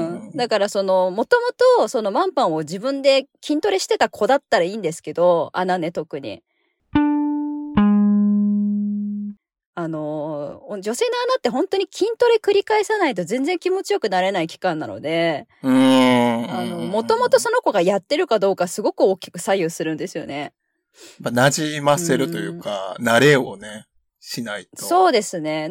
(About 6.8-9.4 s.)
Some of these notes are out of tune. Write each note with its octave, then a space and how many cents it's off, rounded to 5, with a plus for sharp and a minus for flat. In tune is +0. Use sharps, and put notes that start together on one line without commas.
D4 +5
G#3 -15